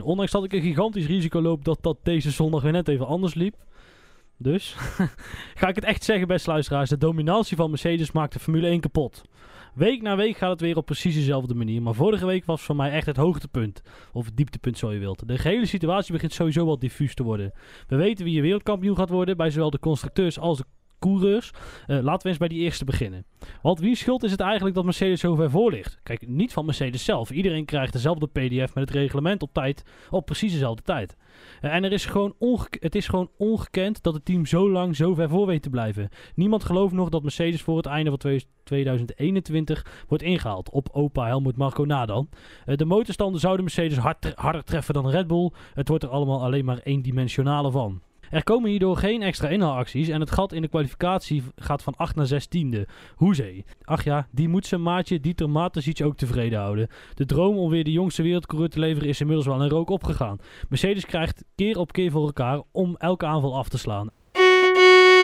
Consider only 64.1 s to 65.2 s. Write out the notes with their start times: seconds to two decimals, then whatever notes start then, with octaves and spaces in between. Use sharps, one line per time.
64.36 F#4
64.77 F#4